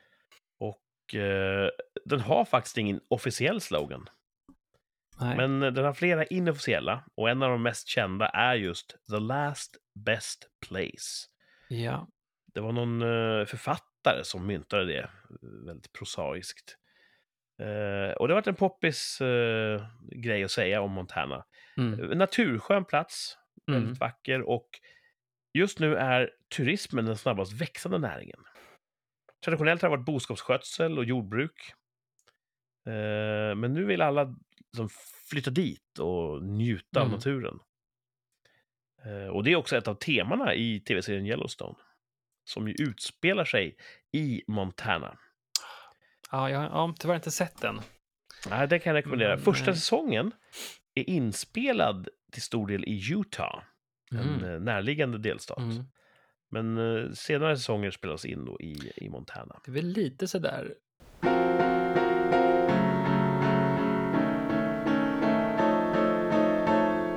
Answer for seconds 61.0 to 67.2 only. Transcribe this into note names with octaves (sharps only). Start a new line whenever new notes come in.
F3 C4 F#4 A#4 F5
F3 C4 F#4 A#4 F5
F3 C4 F#4 A#4 F5
F3 C4 F#4 A#4 F5
C#3 F#3 A3
C#3 F#3 A3
C#3 F#3 A3
C#3 F#3 A3
D#3 A3 C#4
D#3 A3 C#4
D#3 A3 C#4
D#3 A3 C#4
F3 A3 D#4 A4 C#5
F3 A3 D#4 A4 C#5
F3 A3 D#4 A4 C#5
F3 A3 D#4 A4 C#5